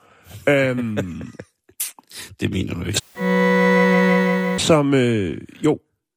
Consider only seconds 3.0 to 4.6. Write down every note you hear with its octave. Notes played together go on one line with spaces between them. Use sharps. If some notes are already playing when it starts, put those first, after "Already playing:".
F#3 B4